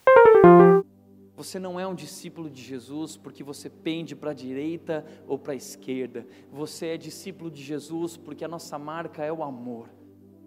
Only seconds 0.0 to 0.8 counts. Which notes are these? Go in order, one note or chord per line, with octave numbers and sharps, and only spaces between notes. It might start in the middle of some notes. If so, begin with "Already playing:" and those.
C5
A#4
A4
G4
F3 F4
G4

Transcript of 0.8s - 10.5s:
Você não é um discípulo de Jesus porque você pende para a direita ou para a esquerda. Você é discípulo de Jesus porque a nossa marca é o amor.